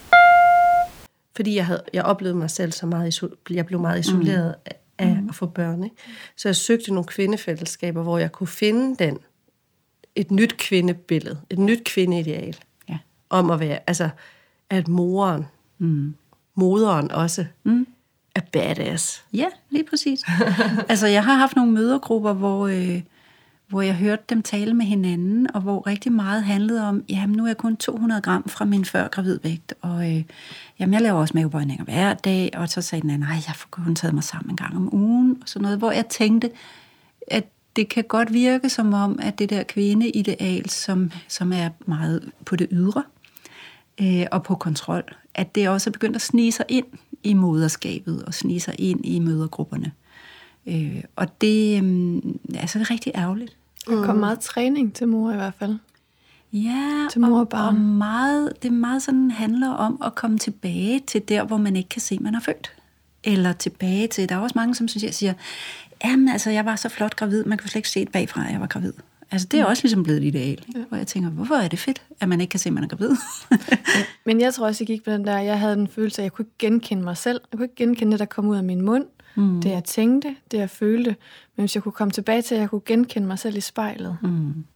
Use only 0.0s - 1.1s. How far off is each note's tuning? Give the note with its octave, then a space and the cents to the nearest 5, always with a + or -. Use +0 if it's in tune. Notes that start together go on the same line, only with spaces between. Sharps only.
F5 +10